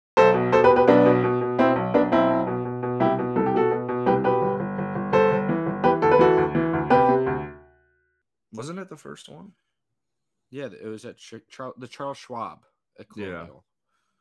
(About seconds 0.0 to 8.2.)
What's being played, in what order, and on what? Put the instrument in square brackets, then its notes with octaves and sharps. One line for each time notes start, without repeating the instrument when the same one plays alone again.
[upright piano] B1 A4 C5
B2
B2 A4 C5
G4 B4
B2
G4 B4
B1 B3 D4
B2
B2
B2
B2 C4 E4
B1
B1 B3 D4
B1 C4 E4
B1
B2
B2
B2
C2 E4 G4
B2
C2 A4
G4
B2 F#4 A4
B2
B2
C2 G4 B4
B2 G4 B4
G1
G1
G1
G1
G1 A4 C5
G1
E3
G1
E3 G4 B4
D2 A4
B4
E3 F#4 A4
D2
E3
D2
C3 G4 B4
C3
D2